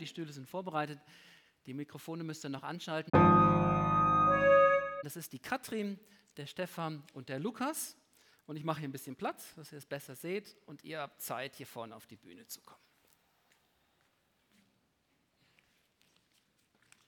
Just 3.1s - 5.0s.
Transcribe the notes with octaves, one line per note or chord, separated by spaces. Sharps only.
G#1 F3 D#6
C#5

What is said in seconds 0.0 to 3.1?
Die Stühle sind vorbereitet. Die Mikrofone müsst ihr noch anschalten.